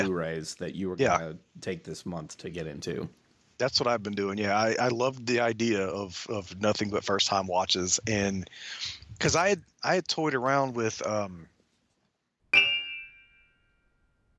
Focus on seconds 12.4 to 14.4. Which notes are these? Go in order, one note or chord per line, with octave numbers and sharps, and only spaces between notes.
D7 E7 F7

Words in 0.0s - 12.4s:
Blu-rays that you were Yeah. going to take this month to get into. That's what I've been doing. Yeah, I, I loved the idea of of nothing but first time watches, and because I had I had toyed around with um,